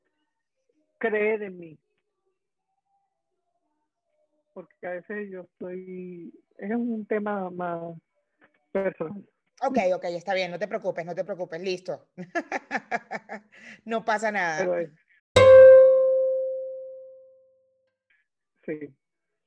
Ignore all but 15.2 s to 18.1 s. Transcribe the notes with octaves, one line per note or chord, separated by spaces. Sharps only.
C5 C#5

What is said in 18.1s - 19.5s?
Sí.